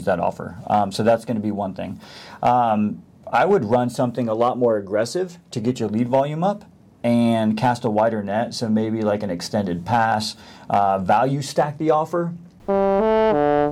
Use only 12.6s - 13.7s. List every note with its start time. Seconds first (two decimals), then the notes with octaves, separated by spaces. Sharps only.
12.69 G3
13.01 A3
13.33 D3